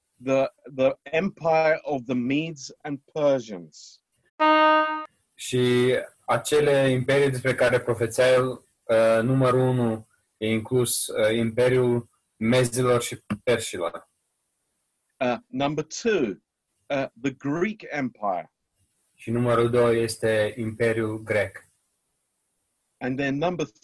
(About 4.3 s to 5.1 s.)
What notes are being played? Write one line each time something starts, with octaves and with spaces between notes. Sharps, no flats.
D#4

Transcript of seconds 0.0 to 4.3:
the, the empire of the Medes and Persians.